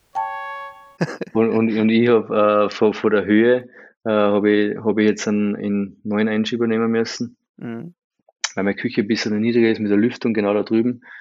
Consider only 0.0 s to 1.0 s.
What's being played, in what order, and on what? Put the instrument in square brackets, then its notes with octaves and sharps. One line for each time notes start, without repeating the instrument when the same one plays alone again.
[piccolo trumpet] C#5 [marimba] G5 A5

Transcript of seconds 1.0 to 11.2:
und, und, und, ich habe äh, von, von der Höhe äh, habe ich, hab ich jetzt einen, einen neuen Einschieber nehmen müssen. Mhm weil meine Küche ein bisschen niedriger ist mit der Lüftung genau da drüben